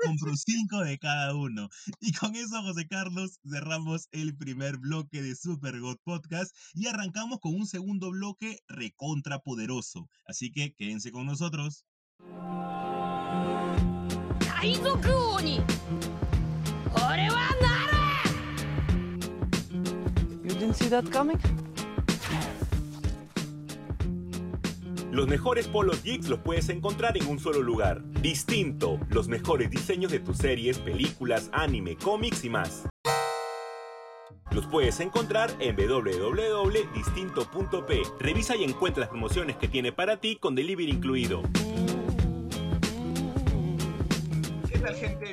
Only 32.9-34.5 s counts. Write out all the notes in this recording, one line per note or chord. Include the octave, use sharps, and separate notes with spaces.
A#4 C5 D#5 E5 F#5 G5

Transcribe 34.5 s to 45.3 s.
Los puedes encontrar en www.distinto.p. Revisa y encuentra las promociones que tiene para ti con delivery incluido. Tal gente?